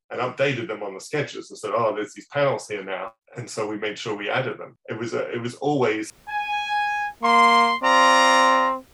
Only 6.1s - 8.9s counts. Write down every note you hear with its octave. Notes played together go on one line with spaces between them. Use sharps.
G#5
A#3 C6
C4 F4 D5 A#5